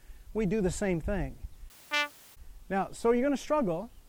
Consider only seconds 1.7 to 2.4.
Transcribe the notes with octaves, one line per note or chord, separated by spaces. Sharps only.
D4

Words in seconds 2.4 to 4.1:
Now, so you're going to struggle.